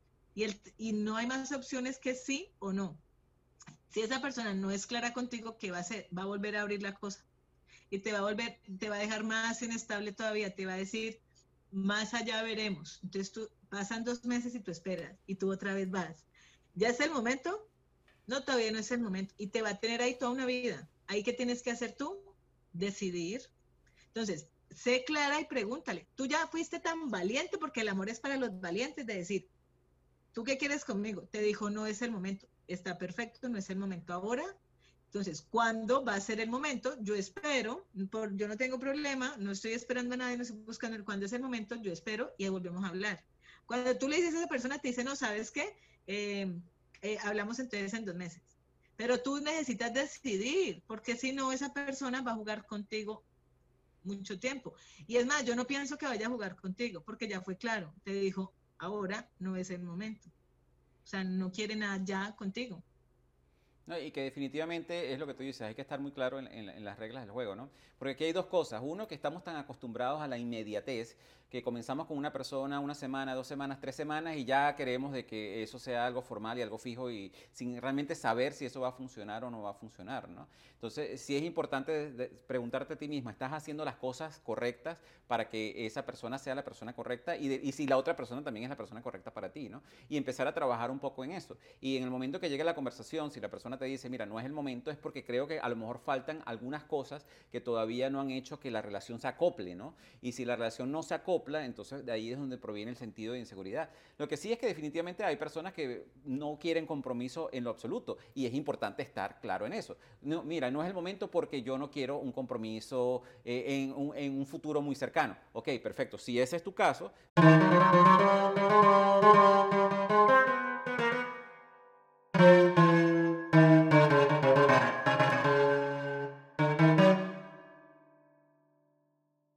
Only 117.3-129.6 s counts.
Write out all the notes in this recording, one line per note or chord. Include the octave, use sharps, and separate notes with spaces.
E3
D#3
F#3
F3
F#3
F3
F#3
G3
G3
G#3
G3
G#3
G3
G3
G3
G#3
C4
B3
B3
A#3
B3
F#3
F3
E3
D#3
D3
C#3
D3
C3
C#3
B2
A#2
C3
C3
B2
C#3
D3
D#3
F#3